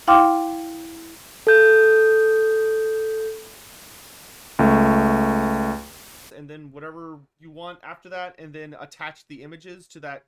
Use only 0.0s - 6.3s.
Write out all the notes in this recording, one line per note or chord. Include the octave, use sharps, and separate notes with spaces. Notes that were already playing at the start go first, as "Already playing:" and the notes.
E4 F5 G5 C6 D6 F6
A4 G6
C#2 A3